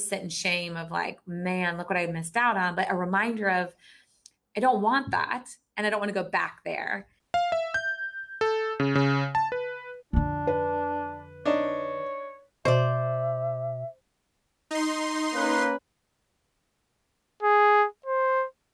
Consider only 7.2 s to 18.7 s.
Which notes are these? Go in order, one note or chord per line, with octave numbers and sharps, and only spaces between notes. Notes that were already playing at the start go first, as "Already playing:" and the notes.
F5
E5
G6
A4
C#3
C#3
A5
B4
F2 D3 D4
B4
D4 D#4 C#5
B2 C5 D5 E5
D#4 C6
A#3 C#4 B4
G#4
C5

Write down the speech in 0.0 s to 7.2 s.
sit in shame of like, man, look what I missed out on, but a reminder of I don't want that and I don't want to go back there.